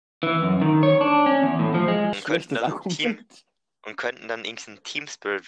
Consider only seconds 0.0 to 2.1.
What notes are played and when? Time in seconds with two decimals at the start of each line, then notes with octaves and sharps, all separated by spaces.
0.23 E3
0.42 F#2
0.61 D#3
0.83 C#5
1.01 D4
1.26 C#4
1.43 E2
1.59 A2
1.74 F3
1.88 G#3